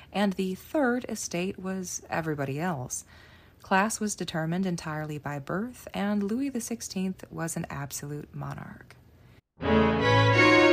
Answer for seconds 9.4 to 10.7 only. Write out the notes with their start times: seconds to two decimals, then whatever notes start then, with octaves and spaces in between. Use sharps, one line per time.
9.62 E2 C#3 G#3 A3
10.00 A1 C#4 B4 B6
10.34 D#4 F4 F#4 C#5 A#5 C#7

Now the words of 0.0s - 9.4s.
and the third estate was everybody else. Class was determined entirely by birth, and Louis XVI was an absolute monarch.